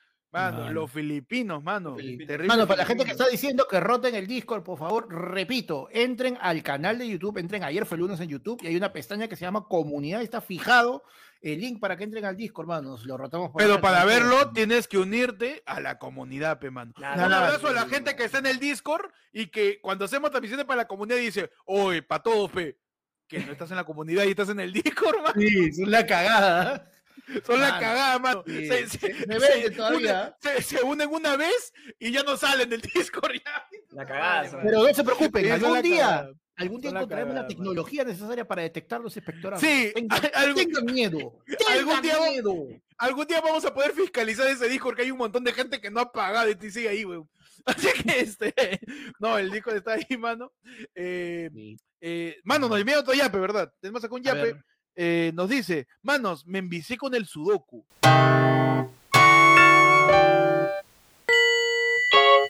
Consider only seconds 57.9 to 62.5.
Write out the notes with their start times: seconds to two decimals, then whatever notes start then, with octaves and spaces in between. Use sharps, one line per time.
58.03 C3 D#3 A3
59.14 D3 E3 F#4 C#6
59.57 F6 A6 E7
60.09 D5 G5
61.29 A#4 B6 F#7
62.13 G#4 C#5 F5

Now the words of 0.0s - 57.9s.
Mano, Mano. los filipinos, mano. Filipinos. terrible Mano, para la gente que está diciendo que roten el Discord, por favor, repito, entren al canal de YouTube, entren ayer fue lunes en YouTube y hay una pestaña que se llama comunidad, está fijado el link para que entren al Discord, manos, lo rotamos por Pero acá. para verlo tienes que unirte a la comunidad, pe, mano. Un abrazo a la gente que está en el Discord y que cuando hacemos transmisiones para la comunidad dice, oye, para todos, pe, que no estás en la comunidad y estás en el Discord, mano. Sí, es la cagada. Son la cagada, mano. sí. Se, se- Me se venden todavía. unen- se- se unen una vez y ya no salen del Discord ya. La cagada. son- Pero no se preocupen, Sí, algún día, cagada. algún día encontraremos la tecnología necesaria para detectar los espectadores. Sí, tengan, algún- tengan miedo. algún día- miedo. Algún día vamos a poder fiscalizar ese Discord que hay un montón de gente que no ha pagado y te sigue ahí, weón. Así que este, no, el Discord está ahí, mano. Eh, eh, mano, nos envía otro yape, ¿verdad? Tenemos acá un A yape. Eh, nos dice, manos, me envicié con el Sudoku.